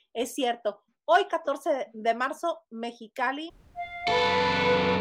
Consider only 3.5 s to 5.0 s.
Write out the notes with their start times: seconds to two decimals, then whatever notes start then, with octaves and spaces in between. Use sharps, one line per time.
3.75 F5
4.08 F#2 A4 B4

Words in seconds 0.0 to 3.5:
Es cierto, hoy 14 de marzo, Mexicali,